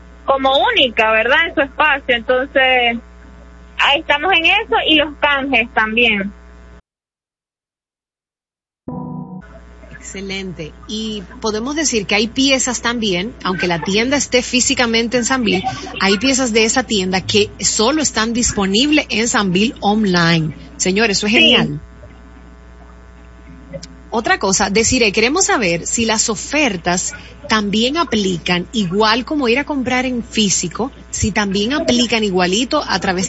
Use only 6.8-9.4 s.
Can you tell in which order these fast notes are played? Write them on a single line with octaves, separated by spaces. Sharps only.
B3 D#3 F#3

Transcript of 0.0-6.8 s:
como única, ¿verdad? En su espacio. Entonces, ahí estamos en eso y los canjes también.